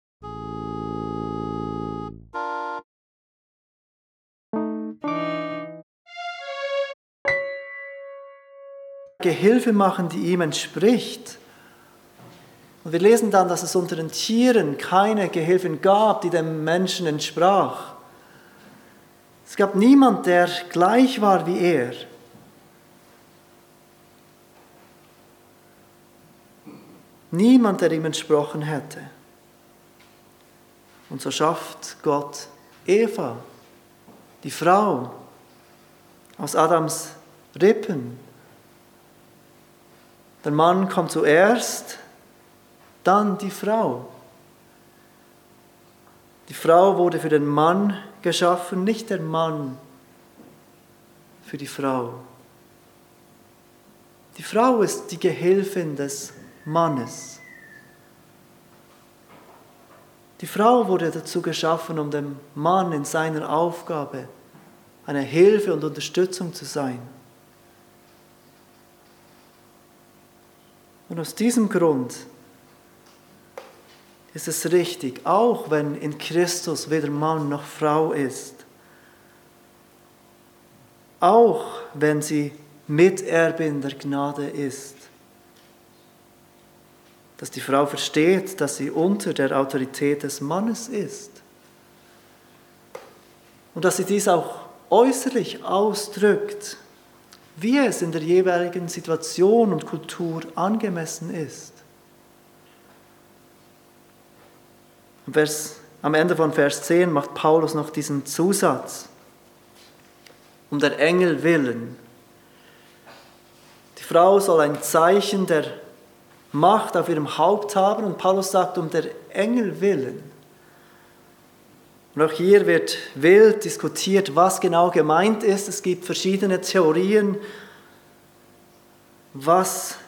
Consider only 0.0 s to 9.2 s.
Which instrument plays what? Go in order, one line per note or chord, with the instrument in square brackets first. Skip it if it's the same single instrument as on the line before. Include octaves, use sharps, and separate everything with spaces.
[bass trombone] A1 [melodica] G#4
[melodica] D4 F4 A#4
[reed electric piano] A3 D#4
[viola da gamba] E3 D#4 [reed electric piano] D4 D6
[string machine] F5
C#5
[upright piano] C#5 B6